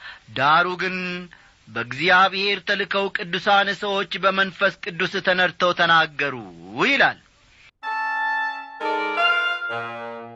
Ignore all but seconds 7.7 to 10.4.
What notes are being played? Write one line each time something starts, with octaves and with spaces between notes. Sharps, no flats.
C#4 E5 A5
G#3 D#4 A4 A#4 D5
F4 B4 F5
A#2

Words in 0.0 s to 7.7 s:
ዳሩ ግን በእግዚአብሔር ተልከው ቅዱሳን ሰዎች በመንፈስ ቅዱስ ተነድተው ተናገሩ ይላል።